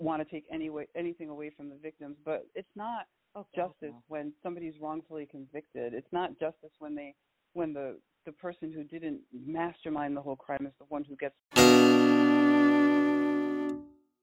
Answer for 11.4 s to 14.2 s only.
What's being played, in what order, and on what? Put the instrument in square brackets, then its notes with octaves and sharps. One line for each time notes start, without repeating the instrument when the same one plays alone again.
[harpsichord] B2 A#4 F5 [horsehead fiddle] D4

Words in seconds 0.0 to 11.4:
want to take any way, anything away from the victims. But it's not Okay. justice when somebody's wrongfully convicted. It's not justice when they, when the the person who didn't mastermind the whole crime is the one who gets